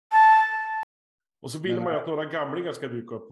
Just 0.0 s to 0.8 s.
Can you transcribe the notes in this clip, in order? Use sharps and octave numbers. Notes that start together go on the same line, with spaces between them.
A5